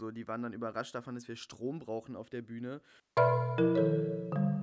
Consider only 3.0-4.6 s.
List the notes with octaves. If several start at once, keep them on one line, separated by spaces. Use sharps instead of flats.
B2 B4 D5 E5 B5 F6
F3 E4 A#4
D#3 A4 C#5
D3 G3